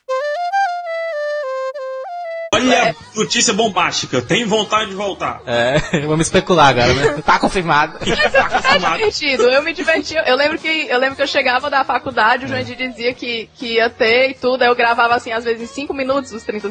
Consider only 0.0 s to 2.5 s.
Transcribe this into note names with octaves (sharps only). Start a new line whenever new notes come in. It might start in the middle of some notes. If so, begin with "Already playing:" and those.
C5
D5
F5
G5
F5
F5
E5
D5
C5
D5
C5
G5
F5
E5